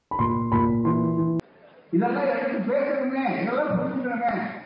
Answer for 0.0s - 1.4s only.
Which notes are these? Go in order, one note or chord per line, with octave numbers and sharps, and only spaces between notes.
B5
A#2 C6
A#2 B5
E3 C6
E3